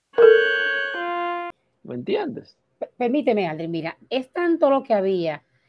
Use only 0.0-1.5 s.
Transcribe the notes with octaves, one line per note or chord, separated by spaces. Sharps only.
A4 A#4 C#5 F#6 G6
F4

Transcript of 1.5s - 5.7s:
¿Me entiendes? permíteme, Aldrin, mira, es tanto lo que había